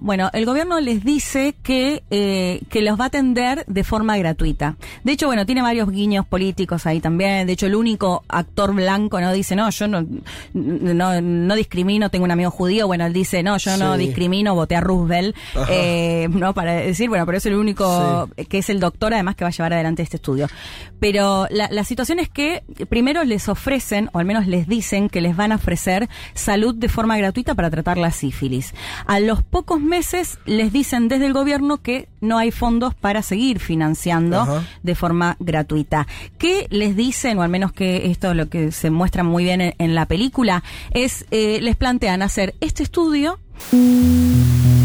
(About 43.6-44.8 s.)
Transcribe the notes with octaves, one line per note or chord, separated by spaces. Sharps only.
B3
E2
B2
B2